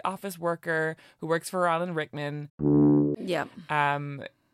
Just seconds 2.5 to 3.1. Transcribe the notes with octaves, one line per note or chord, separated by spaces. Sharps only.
D2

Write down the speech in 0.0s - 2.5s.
office worker who works for Alan Rickman.